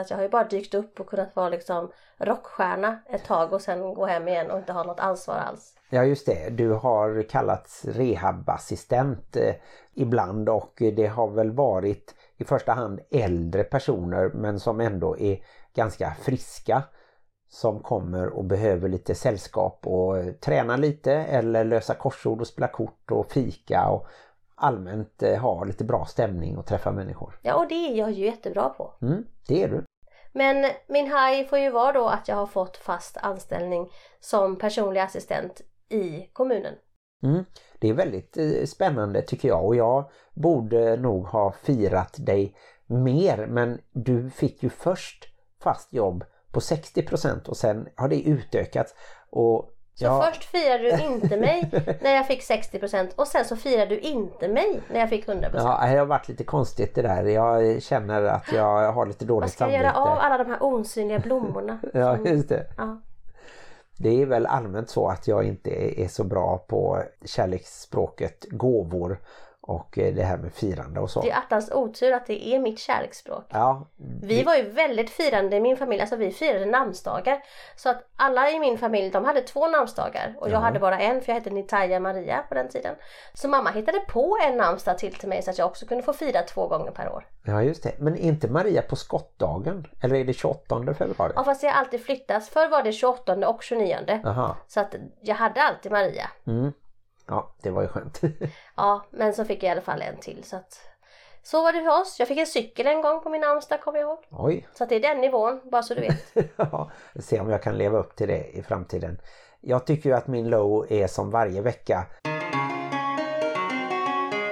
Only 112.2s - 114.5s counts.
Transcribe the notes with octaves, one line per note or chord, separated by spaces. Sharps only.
D#3
F3
C#3
F4
C#4
D#4
A#4
F#3
C4
F#4
C#4
G#3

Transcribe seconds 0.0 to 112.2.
att jag har ju bara dykt upp och kunnat vara liksom rockstjärna ett tag och sen gå hem igen och inte ha något ansvar alls. Ja just det, du har kallats rehabassistent eh, ibland och det har väl varit i första hand äldre personer men som ändå är ganska friska som kommer och behöver lite sällskap och eh, träna lite eller lösa korsord och spela kort och fika och allmänt eh, ha lite bra stämning och träffa människor. Ja, och det är jag ju jättebra på. Mm, det är du. Men min high får ju vara då att jag har fått fast anställning som personlig assistent i kommunen. Mm. Det är väldigt eh, spännande tycker jag och jag borde nog ha firat dig mer men du fick ju först fast jobb på 60% och sen har det utökats. Och Så ja, först firade du inte mig när jag fick 60% och sen så firade du inte mig när jag fick 100%. ja, det har varit lite konstigt det där. Jag känner att jag har lite dåligt Vad ska jag samvete. göra av alla de här osynliga blommorna? Ja, som- just det. ja. Det är väl allmänt så att jag inte är så bra på kärleksspråket gåvor och eh, det här med firande och så. Det är attans otur att det är mitt kärleksspråk. Ja, Vi var ju väldigt firande i min familj, alltså vi firade namnsdagar. Så att alla i min familj de hade två namnsdagar och jag hade bara en för jag hette Nitaja Maria på den tiden. Så mamma hittade på en namnsdag till till mig så att jag också kunde få fira två gånger per år. ja, just det. Men inte Maria på skottdagen? Eller är det 28 februari? Ja fast jag har alltid flyttats. Förr var det 28 och 29. Jaha. Så att jag hade alltid Maria. Mm. Ja, det var ju skönt. Ja men så fick jag i alla fall en till så att så var det för oss. Jag fick en cykel en gång på min namnsdag kommer jag ihåg. Oj, Så att det är den nivån, bara så du vet. Ja, se om jag kan leva upp till det i framtiden. Jag tycker ju att min low är som varje vecka